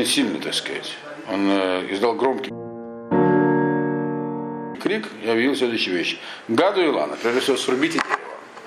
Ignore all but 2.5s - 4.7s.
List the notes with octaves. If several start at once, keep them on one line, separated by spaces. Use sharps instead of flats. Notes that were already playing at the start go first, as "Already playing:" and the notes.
Already playing: A#2 F3 A#3
D3 F#3 A#3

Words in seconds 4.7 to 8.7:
крик и объявил следующую вещь. Гаду и Лана, прежде всего, срубите дерево.